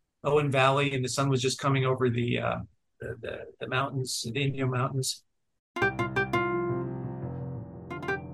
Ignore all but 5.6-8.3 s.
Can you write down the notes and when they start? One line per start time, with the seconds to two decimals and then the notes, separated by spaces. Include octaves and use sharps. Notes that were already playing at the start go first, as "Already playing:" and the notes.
5.76 F4
5.81 C2 G4
5.99 C2 F4
6.16 C2 G4
6.33 C2 F4
6.51 F3
6.69 C3
6.86 F3
7.04 C3
7.22 F1
7.39 F1
7.57 F1
7.74 F1
7.90 D3 F4
8.02 F4
8.08 F1 G4